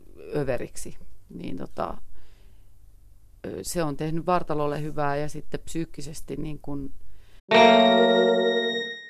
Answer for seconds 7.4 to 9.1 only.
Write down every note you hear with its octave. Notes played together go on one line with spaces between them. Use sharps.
F#3 A3 A#3 A#4 A#6